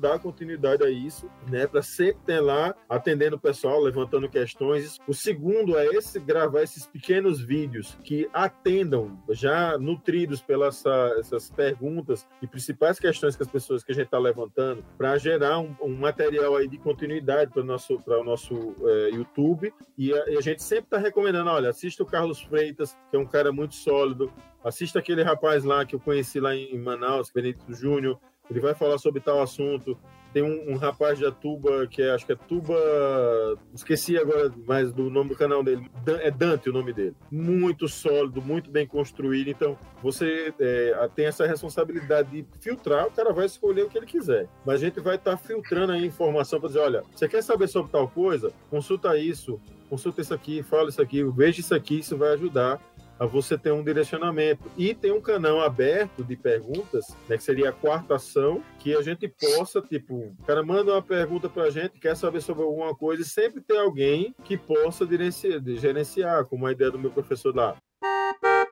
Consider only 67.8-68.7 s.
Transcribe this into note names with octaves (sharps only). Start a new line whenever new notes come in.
G4 A#5
G4 A#4